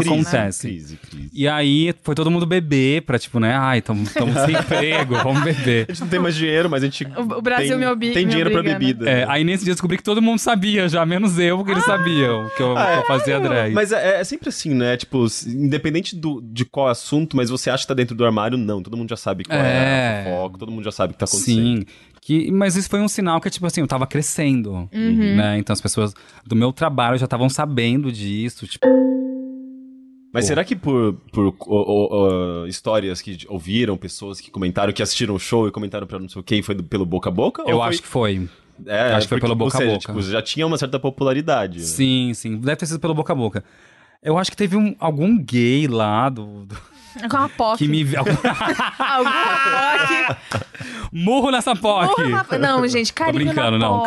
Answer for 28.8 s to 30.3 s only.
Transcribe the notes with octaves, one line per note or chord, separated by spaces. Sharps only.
C4 B4 C5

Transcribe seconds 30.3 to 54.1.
Mas será que por, por o- o- o- histórias que ouviram, pessoas que comentaram, que assistiram o show e comentaram pra não sei o quê, foi do- pelo boca a boca? Eu ou acho que foi. É, acho que foi pelo boca ou a seja, boca. Tipo, já tinha uma certa popularidade. né? Sim, sim. Deve ter sido pelo boca a boca. Eu acho que teve um, algum gay lá do, do- Com uma POC. que me. Alguma POC. Murro nessa POC! Porra, na- Não, gente, carinho brincando, na não, POC.